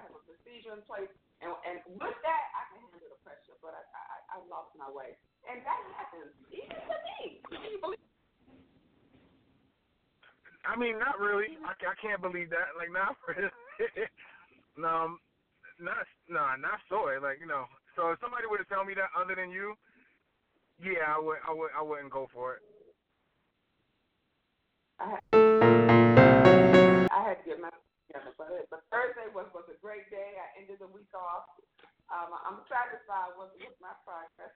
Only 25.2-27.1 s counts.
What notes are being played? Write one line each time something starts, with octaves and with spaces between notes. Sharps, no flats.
A3 A4
A#2 A#4
A#2
C2 C5
F#3 C#5
F#3 C#5